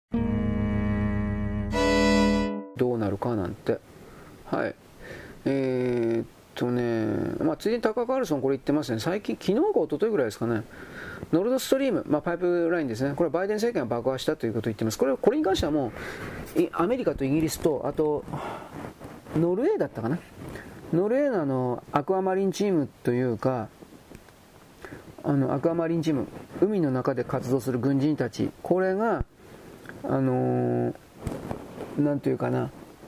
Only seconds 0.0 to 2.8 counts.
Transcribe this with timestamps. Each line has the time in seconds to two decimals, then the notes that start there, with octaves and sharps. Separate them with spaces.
0.14 D1 G#2 A#3
1.73 G#3 D4 B4 E5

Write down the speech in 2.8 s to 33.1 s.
どうなるかなんて。はい。えー、っとね、まあ、ついでにタカ・カールソンこれ言ってますね。最近、昨日か一昨日ぐらいですかね。ノルドストリーム、まあ、パイプラインですね。これはバイデン政権が爆破したということを言ってます。これこれに関してはもう、アメリカとイギリスと、あと、ノルウェーだったかな。ノルウェーのあの、アクアマリンチームというか、あのアクアマリンチーム海の中で活動する軍人たちこれがあのー、ていうかな。